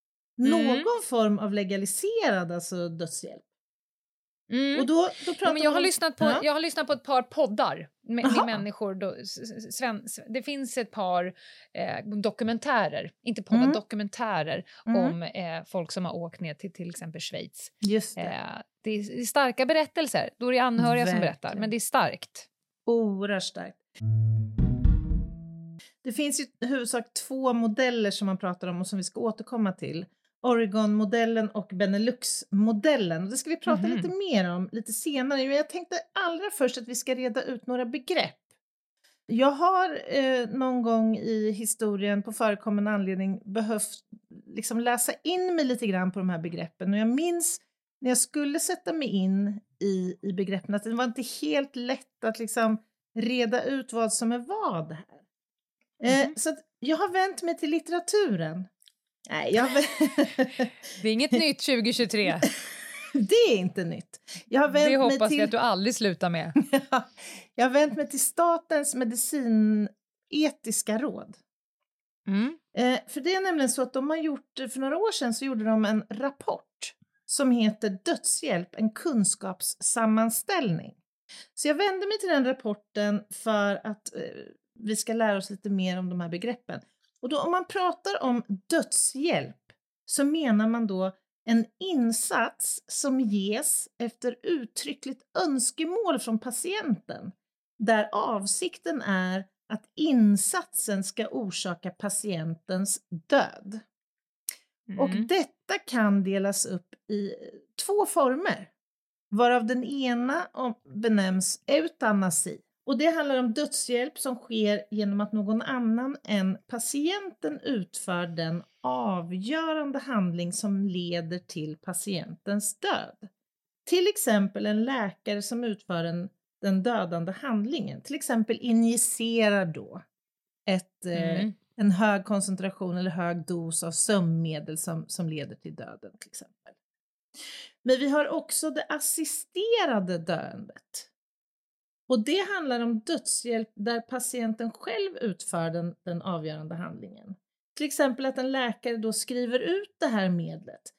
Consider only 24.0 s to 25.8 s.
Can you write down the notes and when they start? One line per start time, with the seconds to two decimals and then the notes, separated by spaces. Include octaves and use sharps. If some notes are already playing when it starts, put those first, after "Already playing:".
Already playing: A2
24.58 B2
24.84 D#3
25.10 E3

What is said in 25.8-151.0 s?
Det finns ju i huvudsak två modeller som man pratar om och som vi ska återkomma till. Oregon-modellen och Benelux-modellen. Det ska vi prata Mhm. lite mer om lite senare. Jag tänkte allra först att vi ska reda ut några begrepp. Jag har eh, någon gång i historien på förekommande anledning behövt liksom läsa in mig lite grann på de här begreppen. Och jag minns när jag skulle sätta mig in i, i begreppen att det var inte helt lätt att liksom reda ut vad som är vad här. Eh, så att jag har vänt mig till litteraturen. Nej, jag Det är inget nytt 2023. det är inte nytt. Jag har vänt Det mig hoppas till... vi att du aldrig slutar med. jag har vänt mig till Statens medicinetiska råd. Mm. Eh, för det är nämligen så att de har gjort, för några år sedan så gjorde de en rapport som heter Dödshjälp, en kunskapssammanställning. Så jag vände mig till den rapporten för att eh, vi ska lära oss lite mer om de här begreppen. Och då om man pratar om dödshjälp så menar man då en insats som ges efter uttryckligt önskemål från patienten, där avsikten är att insatsen ska orsaka patientens död. Och Mm. detta kan delas upp i två former, varav den ena benämns eutanasi. Och det handlar om dödshjälp som sker genom att någon annan än patienten utför den avgörande handling som leder till patientens död. Till exempel en läkare som utför en, den dödande handlingen, till exempel injicerar då ett, eh, Mm. en hög koncentration eller hög dos av sömnmedel som, som leder till döden till exempel. Men vi har också det assisterade döendet. Och det handlar om dödshjälp där patienten själv utför den, den avgörande handlingen. Till exempel att en läkare då skriver ut det här medlet